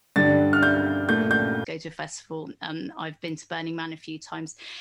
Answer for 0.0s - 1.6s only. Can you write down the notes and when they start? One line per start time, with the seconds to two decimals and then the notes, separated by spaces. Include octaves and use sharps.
0.16 G2 D3 G3 A6
0.53 F6
0.63 G6
1.09 A#2 A3 G6
1.31 G6